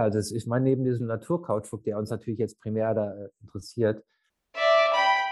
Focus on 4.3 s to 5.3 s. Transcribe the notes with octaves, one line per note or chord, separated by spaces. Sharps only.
D5 E5
G5 B5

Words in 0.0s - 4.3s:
Also ich meine, neben diesem Naturkautschuk, der uns natürlich jetzt primär da äh, interessiert,